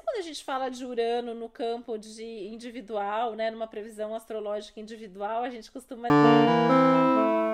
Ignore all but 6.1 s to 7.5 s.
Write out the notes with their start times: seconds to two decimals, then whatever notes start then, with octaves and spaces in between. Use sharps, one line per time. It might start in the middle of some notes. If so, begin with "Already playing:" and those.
Already playing: D3
6.22 A#3
6.46 E3
6.70 C4
6.93 E4
7.16 A3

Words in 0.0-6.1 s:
quando a gente fala de Urano no campo de individual, né, numa previsão astrológica individual, a gente costuma